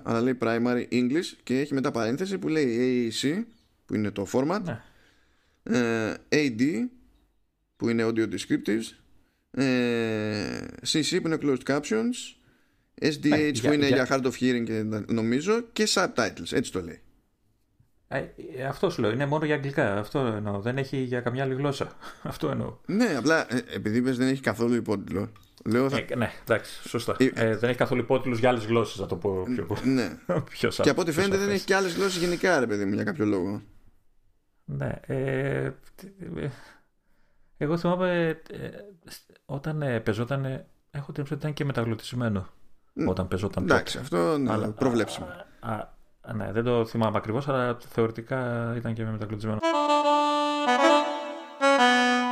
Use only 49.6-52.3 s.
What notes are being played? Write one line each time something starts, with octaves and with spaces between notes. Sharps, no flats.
E4
D4
D4
D4
B3
C#4
E4
D4
C#4
B3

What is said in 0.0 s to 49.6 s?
Αλλά λέει primary English και έχει μετά παρένθεση που λέει AAC, που είναι το format. Ναι. ε, AD, που είναι audio descriptives. Ε, CC, που είναι closed captions. SDH, Ε, που για- είναι για, για- hard of hearing, και, νομίζω. Και subtitles, έτσι το λέει. Ε, ε, αυτό σου λέω. Είναι μόνο για αγγλικά. Αυτό εννοώ. Δεν έχει για καμιά άλλη γλώσσα. Αυτό εννοώ. Ναι, απλά ε, επειδή είπες δεν έχει καθόλου υπότιτλο. Λέω, θα... Ε, ναι, εντάξει, σωστά. Ε, δεν έχει καθόλου υπότιτλους για άλλες γλώσσες, να το πω πιο, ναι. πιο σαν, Και από ό,τι φαίνεται δεν έχει και άλλες γλώσσες γενικά, ρε παιδί μου, για κάποιο λόγο. Ναι. Ε, εγώ θυμάμαι όταν ε, πεζόταν. Έχω την ότι ήταν και μεταγλωτισμένο. Όταν πεζόταν Εντάξει, αυτό ναι, αλλά, προβλέψιμο. Α, α, ναι, δεν το θυμάμαι ακριβώς, αλλά θεωρητικά ήταν και μεταγλωτισμένο.